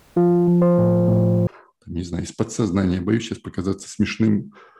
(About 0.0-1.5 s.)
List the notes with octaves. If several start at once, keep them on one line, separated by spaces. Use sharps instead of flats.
F3 F4
F3
C5
A2
A2